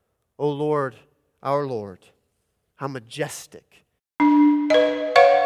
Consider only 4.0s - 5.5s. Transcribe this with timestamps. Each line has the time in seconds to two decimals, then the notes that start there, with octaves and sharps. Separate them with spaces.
4.20 D4
4.70 B4 D#5
5.16 B4 C#5 F5 F#5 C#6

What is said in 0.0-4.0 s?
O Lord, our Lord, how majestic